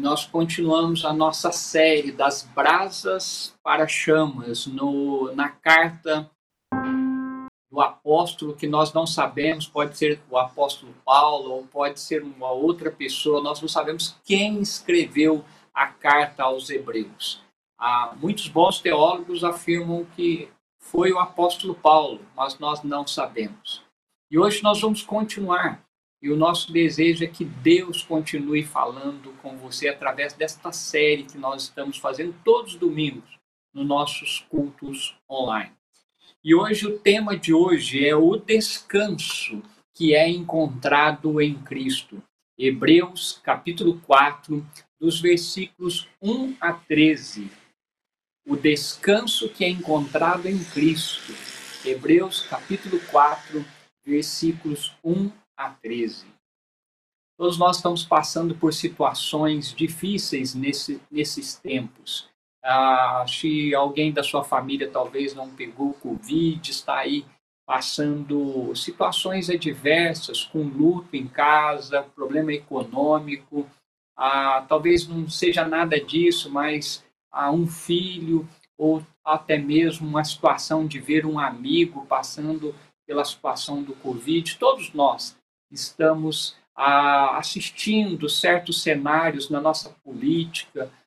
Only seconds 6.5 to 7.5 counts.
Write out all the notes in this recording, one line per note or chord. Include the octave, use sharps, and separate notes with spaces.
C4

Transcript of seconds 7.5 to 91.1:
do apóstolo que nós não sabemos, pode ser o apóstolo Paulo ou pode ser uma outra pessoa, nós não sabemos quem escreveu a carta aos Hebreus. Há muitos bons teólogos afirmam que foi o apóstolo Paulo, mas nós não sabemos. E hoje nós vamos continuar. E o nosso desejo é que Deus continue falando com você através desta série que nós estamos fazendo todos os domingos nos nossos cultos online. E hoje o tema de hoje é o descanso que é encontrado em Cristo. Hebreus capítulo 4, dos versículos 1 a 13. O descanso que é encontrado em Cristo. Hebreus capítulo 4, versículos 1 a 13. Todos nós estamos passando por situações difíceis nesse, nesses tempos. Ah, se alguém da sua família talvez não pegou Covid, está aí passando situações adversas, com luto em casa, problema econômico, ah, talvez não seja nada disso, mas ah, um filho ou até mesmo uma situação de ver um amigo passando pela situação do Covid, todos nós estamos ah, assistindo certos cenários na nossa política,